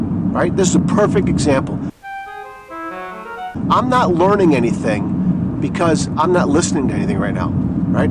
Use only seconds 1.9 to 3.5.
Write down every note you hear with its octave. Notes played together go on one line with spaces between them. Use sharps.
G5
G#4
C5
E4
F#3
A3
A#4
F#5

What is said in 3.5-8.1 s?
I'm not learning anything because I'm not listening to anything right now, right?